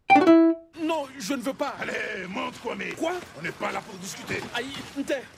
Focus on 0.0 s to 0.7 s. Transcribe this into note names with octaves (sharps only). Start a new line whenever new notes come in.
G5
D4
F#4
E4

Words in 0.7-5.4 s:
non je ne veux pas Allez, monte, quoi, mais Quoi On n'est pas là pour discuter. ayi n tɛ